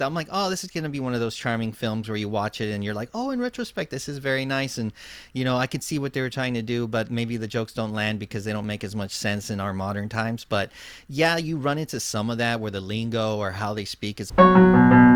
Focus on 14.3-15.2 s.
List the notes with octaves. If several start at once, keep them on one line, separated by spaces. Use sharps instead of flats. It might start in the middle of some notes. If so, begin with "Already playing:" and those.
F#3 C#5
F#3
B2
B2